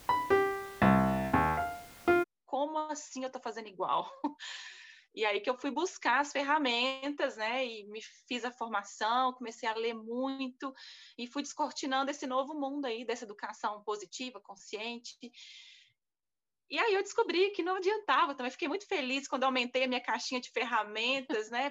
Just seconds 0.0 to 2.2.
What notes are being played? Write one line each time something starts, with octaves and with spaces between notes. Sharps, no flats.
B5
G4
C2
D#2
F5
F4